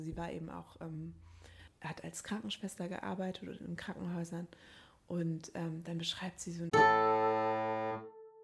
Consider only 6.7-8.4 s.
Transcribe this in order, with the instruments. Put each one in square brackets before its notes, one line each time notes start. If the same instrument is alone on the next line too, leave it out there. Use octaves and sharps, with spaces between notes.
[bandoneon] A2 [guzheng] A4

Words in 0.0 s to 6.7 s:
sie war eben auch, ähm, hat als Krankenschwester gearbeitet oder in Krankenhäusern. Und ähm, dann beschreibt sie so,